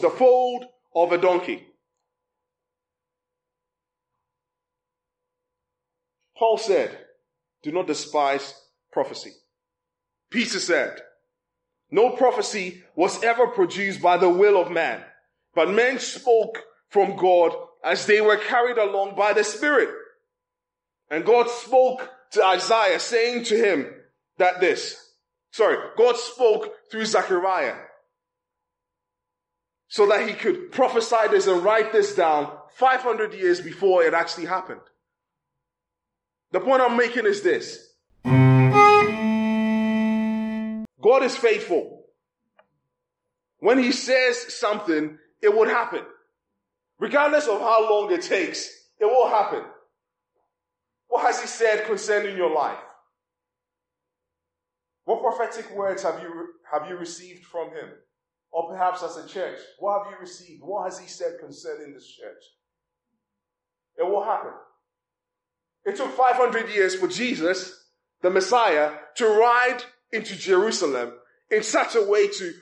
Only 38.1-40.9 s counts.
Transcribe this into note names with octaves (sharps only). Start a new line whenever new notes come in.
C3
G#4
A3